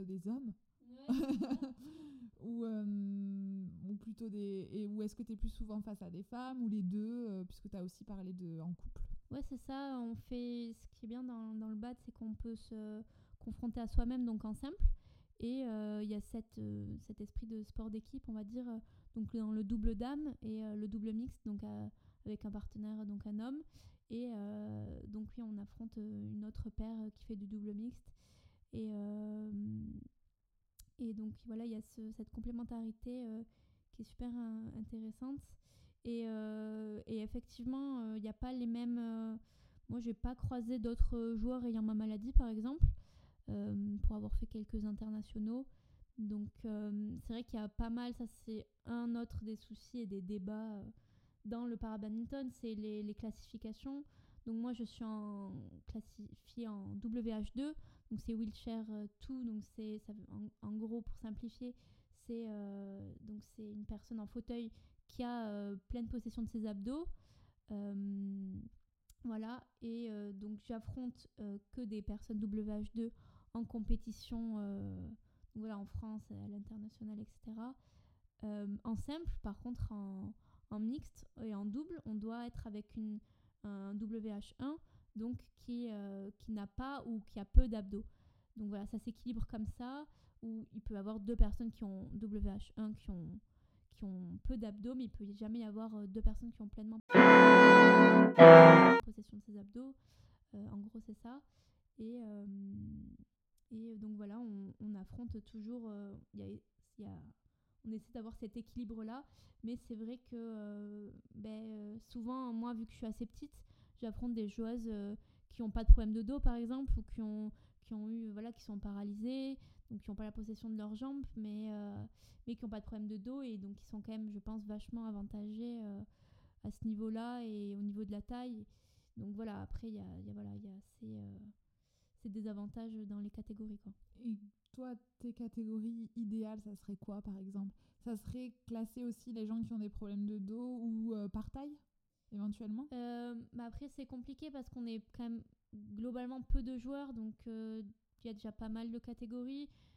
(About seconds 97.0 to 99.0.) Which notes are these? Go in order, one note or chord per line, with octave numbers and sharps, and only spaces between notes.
F#3 A3 C4 B4
E3 F#3 C4 A#4 E5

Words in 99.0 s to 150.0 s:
possession de ces abdos. en gros, c'est ça. Et, et donc voilà, on, affronte toujours. Euh, y on essaie d'avoir cet équilibre-là. Mais c'est vrai que euh, ben, euh, souvent, moi, vu que je suis assez petite, j'affronte des joueuses qui n'ont pas de problème de dos, par exemple, ou qui ont, qui ont eu, voilà, qui sont paralysées, donc qui n'ont pas la possession de leurs jambes, mais, mais qui n'ont pas de problème de dos et donc qui sont quand même, je pense, vachement avantagées à ce niveau-là et au niveau de la taille. Donc voilà, après, il y a, y a, voilà, y a assez c'est des avantages dans les catégories. Quoi. Et toi, tes catégories idéales, ça serait quoi par exemple? Ça serait classer aussi les gens qui ont des problèmes de dos ou par taille éventuellement? Bah Après, c'est compliqué parce qu'on est quand même globalement peu de joueurs, donc il y a déjà pas mal de catégories.